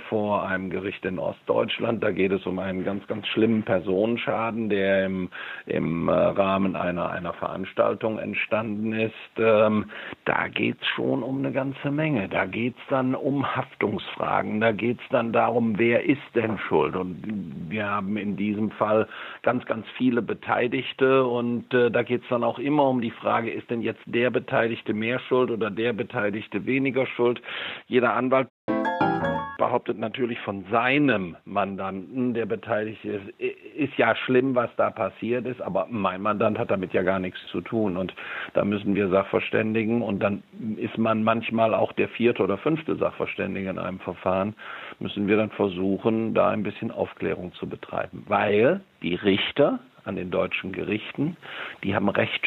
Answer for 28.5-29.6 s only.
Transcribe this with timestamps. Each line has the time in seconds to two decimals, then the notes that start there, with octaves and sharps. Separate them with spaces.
28.68 A3 C4 E4
28.85 C5 F5 A5 G#6
29.01 A#1 E3 G3 G5 G#5 F6
29.20 E2 A#3 C#4 C#5 G#6
29.34 A5 C#6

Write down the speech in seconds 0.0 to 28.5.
vor einem Gericht in Ostdeutschland. Da geht es um einen ganz, ganz schlimmen Personenschaden, der im, im äh, Rahmen einer, einer Veranstaltung entstanden ist. Ähm, da geht es schon um eine ganze Menge. Da geht es dann um Haftungsfragen. Da geht es dann darum, wer ist denn schuld. Und wir haben in diesem Fall ganz, ganz viele Beteiligte. Und äh, da geht es dann auch immer um die Frage, ist denn jetzt der Beteiligte mehr schuld oder der Beteiligte weniger? Weniger schuld. Jeder Anwalt